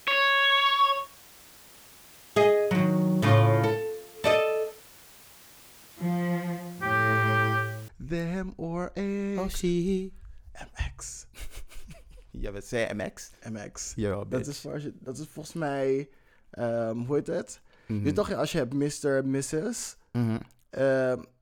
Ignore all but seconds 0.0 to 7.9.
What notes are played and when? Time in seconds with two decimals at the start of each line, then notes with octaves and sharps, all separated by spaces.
0.08 C#5
2.36 G#4 D#5
2.71 D#3 F#3
3.22 A2 C#3 F4
3.63 A4
4.24 A4 D5 D#5
5.99 F3
6.82 A2 G4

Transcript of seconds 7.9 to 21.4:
them or it? oh, she. MX. Ja, wat zei MX? MX. Ja, Dat is, voor dat is volgens mij, ehm, hoe heet het? Je weet toch, als je hebt Mr. Mrs., Mhm. ehm,